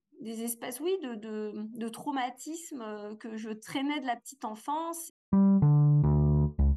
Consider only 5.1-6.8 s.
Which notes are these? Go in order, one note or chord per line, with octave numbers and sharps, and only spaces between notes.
G3
D3
D2
C#2